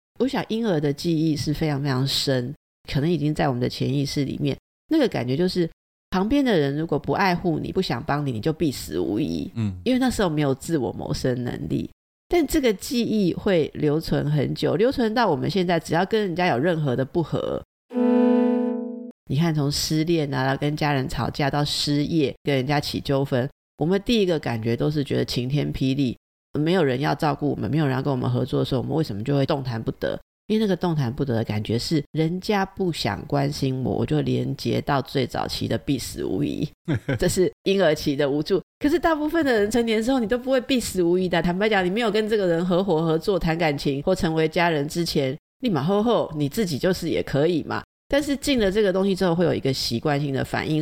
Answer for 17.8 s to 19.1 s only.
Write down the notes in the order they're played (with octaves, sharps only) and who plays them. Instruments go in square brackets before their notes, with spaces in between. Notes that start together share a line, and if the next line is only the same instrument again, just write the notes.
[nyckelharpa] A3 B3